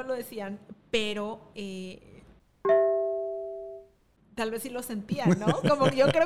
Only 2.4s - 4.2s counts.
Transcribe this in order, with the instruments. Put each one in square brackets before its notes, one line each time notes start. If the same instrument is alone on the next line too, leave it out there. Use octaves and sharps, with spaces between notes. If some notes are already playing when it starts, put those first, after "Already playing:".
[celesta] G4 E5